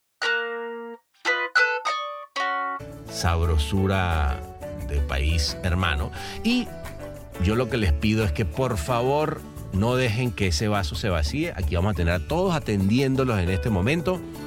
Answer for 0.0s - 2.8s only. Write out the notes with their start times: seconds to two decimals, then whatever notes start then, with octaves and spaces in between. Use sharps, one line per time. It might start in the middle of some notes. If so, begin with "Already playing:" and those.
0.22 A#3 C#4 A#4 F#6
1.25 F4 A4 B4 D#5
1.56 A4 B4 E6 F#6
1.85 D5 D#5 C#6 D#6
2.36 C#4 F#4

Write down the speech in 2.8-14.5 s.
sabrosura de país hermano. Y yo lo que les pido es que por favor no dejen que ese vaso se vacíe. Aquí vamos a tener a todos atendiéndolos en este momento.